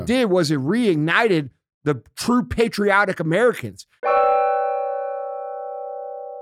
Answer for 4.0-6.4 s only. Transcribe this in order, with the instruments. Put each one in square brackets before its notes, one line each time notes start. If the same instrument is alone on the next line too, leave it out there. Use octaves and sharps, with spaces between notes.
[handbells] B4 C#5 D5 G5 C#6 E6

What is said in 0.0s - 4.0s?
it did was it reignited the true patriotic Americans.